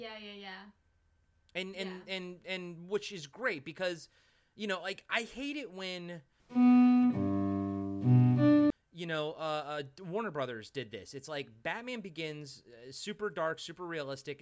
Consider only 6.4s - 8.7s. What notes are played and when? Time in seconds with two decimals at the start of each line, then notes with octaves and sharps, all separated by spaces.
6.53 B3
7.14 G2
8.02 B2
8.40 D4